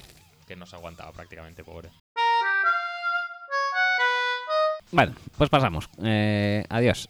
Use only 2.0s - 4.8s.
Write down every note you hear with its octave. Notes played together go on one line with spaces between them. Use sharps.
A#4
G4
F5
C#5
F#5
B4
D#5